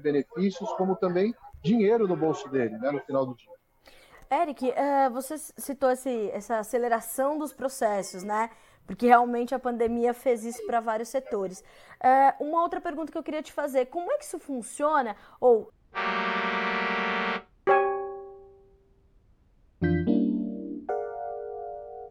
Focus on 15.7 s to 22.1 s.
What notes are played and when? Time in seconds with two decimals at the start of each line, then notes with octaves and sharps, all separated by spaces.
15.94 F#3 G3 A3 A#3 G4
17.67 G4 C#5 G#5
19.82 F2 E3 D4 F4 G6 B6
20.07 G3 A#3 C#4 D4 E4
20.89 G#4 A#4 D5 F5 F#5